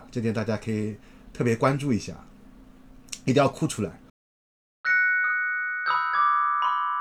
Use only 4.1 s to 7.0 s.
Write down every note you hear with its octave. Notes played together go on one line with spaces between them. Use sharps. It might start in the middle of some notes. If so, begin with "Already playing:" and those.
E6 F#6 A#6 C#7
D#6
B5 D#6 E6 G6
D6 G#6
B5 C6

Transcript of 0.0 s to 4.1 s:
这点大家可以特别关注一下，一定要哭出来，